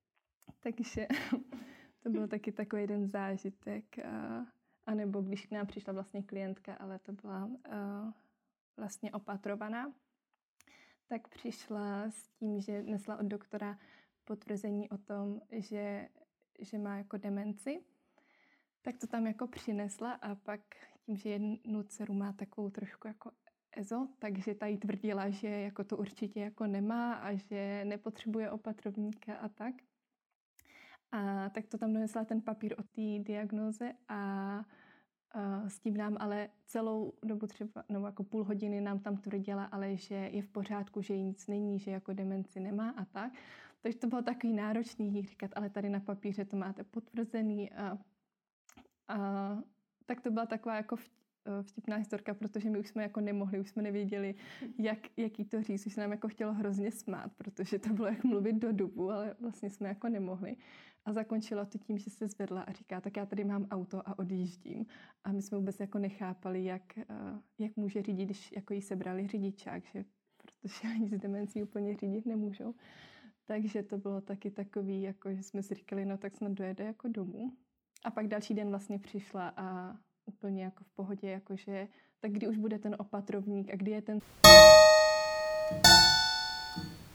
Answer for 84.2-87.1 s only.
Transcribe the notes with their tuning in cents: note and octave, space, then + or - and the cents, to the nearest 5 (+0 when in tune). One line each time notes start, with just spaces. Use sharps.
D#5 +0 A5 -20 C#6 -20
F#5 +0 A5 +0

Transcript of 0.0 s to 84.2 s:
Takže To byl taky takový jeden zážitek. A, a nebo když k nám přišla vlastně klientka, ale to byla a, vlastně opatrovaná, tak přišla s tím, že nesla od doktora potvrzení o tom, že, že má jako demenci. Tak to tam jako přinesla a pak tím, že jednu dceru má takovou trošku jako EZO, takže ta jí tvrdila, že jako to určitě jako nemá a že nepotřebuje opatrovníka a tak. A tak to tam donesla ten papír o té diagnoze a Uh, s tím nám ale celou dobu třeba, nebo jako půl hodiny nám tam tvrdila, ale že je v pořádku, že jí nic není, že jako demenci nemá a tak. Takže to bylo takový náročný jí říkat, ale tady na papíře to máte potvrzený a, a tak to byla taková jako vtipná historka, protože my už jsme jako nemohli, už jsme nevěděli, jak, jaký to říct, už se nám jako chtělo hrozně smát, protože to bylo jak mluvit do dubu, ale vlastně jsme jako nemohli. A zakončilo to tím, že se zvedla a říká, tak já tady mám auto a odjíždím. A my jsme vůbec jako nechápali, jak, eh, jak může řídit, když jako jí sebrali řidičák, že, protože ani z demencí úplně řídit nemůžou. Takže to bylo taky takový, jako, že jsme si říkali, no tak snad dojede jako domů. A pak další den vlastně přišla a úplně jako v pohodě, jakože tak kdy už bude ten opatrovník a kdy je ten